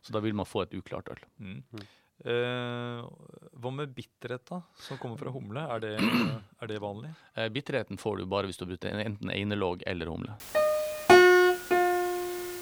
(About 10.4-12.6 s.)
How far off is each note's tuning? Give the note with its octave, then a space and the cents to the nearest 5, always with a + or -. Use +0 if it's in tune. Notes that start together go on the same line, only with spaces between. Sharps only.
D#5 -35
F#4 -45
F4 +30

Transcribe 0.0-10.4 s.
Så da vil man få et uklart øl. Mm. Uh, hva med bitterhet, da, som kommer fra humle? Er det, er det vanlig? Uh, bitterheten får du bare hvis du bruker enten einelåg eller humle.